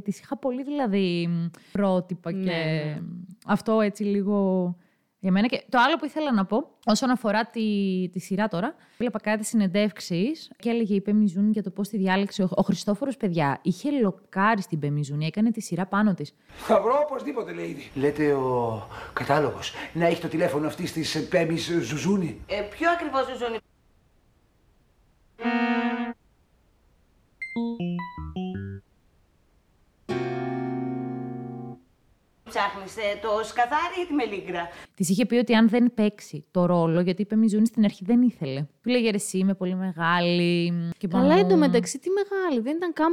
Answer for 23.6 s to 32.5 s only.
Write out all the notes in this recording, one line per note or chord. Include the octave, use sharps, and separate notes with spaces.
A#3 B3
C7
A#3
F3
B5
D#2
F#3
G2
C3 A#3 C4 F4 F#4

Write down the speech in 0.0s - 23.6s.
τις είχα πολύ δηλαδή μ, πρότυπα και ναι. αυτό έτσι λίγο για μένα. Και το άλλο που ήθελα να πω, όσον αφορά τη, τη σειρά τώρα, έβλεπα κάτι συνεντεύξεις και έλεγε η Πέμι Ζούνη για το πώς τη διάλεξε. Ο, ο Χριστόφορος, παιδιά, είχε λοκάρει στην Πέμι Ζούνη, έκανε τη σειρά πάνω της. Θα βρω οπωσδήποτε, λέει. Λέτε ο κατάλογος να έχει το τηλέφωνο αυτής της Πέμη Ζουζούνη; Ε, ποιο ακριβώς ζώνη